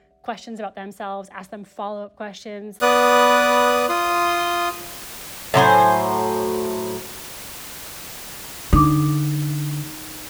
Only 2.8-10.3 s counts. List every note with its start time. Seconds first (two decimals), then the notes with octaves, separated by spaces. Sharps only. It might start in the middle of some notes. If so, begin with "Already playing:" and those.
2.82 B3 B4 D5 D#6 F#6
3.89 F4 C6 D#6
5.54 A2 F#3 C5 G#5
8.73 D3 D#4 D6